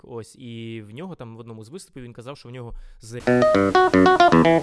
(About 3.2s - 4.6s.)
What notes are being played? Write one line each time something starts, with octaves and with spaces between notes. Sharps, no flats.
B2
D#5
G2
F#4
F#2
F#4
F4
E2
E3